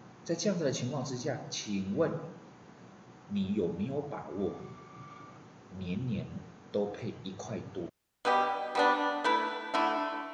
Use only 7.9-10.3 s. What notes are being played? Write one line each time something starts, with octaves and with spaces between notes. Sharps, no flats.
B2 G3 B3 G4
G3 B3 D4
A3 E4 B4
D3 A3 E4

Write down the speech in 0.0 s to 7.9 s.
在这样子的情况之下，请问你有没有把握年年都配一块多？